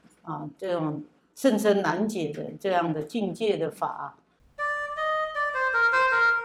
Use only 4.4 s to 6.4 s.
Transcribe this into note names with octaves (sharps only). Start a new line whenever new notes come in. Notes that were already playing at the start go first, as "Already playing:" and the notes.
D5
D#5
D5
C5
A#4
C5
A#4